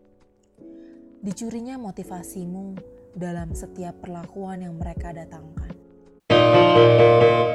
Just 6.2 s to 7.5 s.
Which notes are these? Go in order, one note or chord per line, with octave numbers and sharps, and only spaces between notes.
A#2 D#4
F3
A#2
A#2
A#2